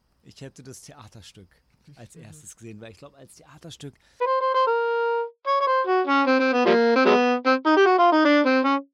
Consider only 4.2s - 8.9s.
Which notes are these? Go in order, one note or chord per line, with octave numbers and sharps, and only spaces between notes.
B4
C5
C5
C5
A#4
C#5
C#5
C5
F#4
C#4
C4
C4
B3
F3 G3 A#3
C4
F#3 G#3 B3
C4
D#4
G4
F#4
F4
D#4
D4
C4
C#4